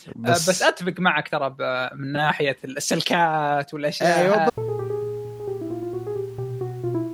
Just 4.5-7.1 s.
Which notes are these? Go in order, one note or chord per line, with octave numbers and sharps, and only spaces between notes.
A#2 A4
G#4
A#2 G4
G#4
A#2
A#2
G#4
A#2 G4
E4
A#2 F4
F4
A#2 F#4
G#4
A#2 G4
B2 G4
B2 F#4
B2 F4
E4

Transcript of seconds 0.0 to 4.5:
بس, بس أتفق معك ترى من ناحية السلكات والأشياء هذه.